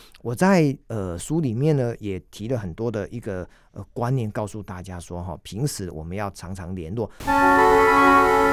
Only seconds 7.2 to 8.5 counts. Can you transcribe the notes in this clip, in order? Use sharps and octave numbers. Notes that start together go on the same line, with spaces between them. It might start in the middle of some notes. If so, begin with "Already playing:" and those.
C#4 A5
F#4
A4 B5
C#4
C#4 B5
F#4 C#6
B5
A4
C#4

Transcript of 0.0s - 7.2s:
我在呃书里面呢也提了很多的一个呃观念，告诉大家说哈，平时我们要常常联络。